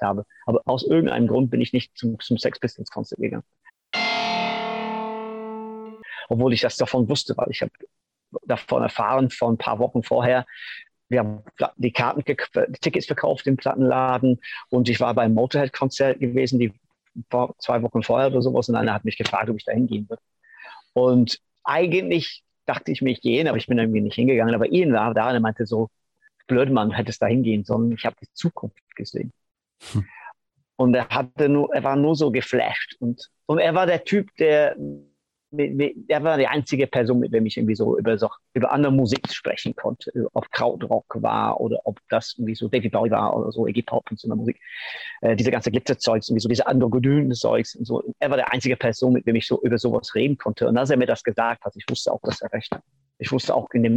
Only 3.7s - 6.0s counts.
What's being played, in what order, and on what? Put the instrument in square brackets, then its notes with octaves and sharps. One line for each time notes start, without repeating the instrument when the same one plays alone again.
[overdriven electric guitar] A3 F5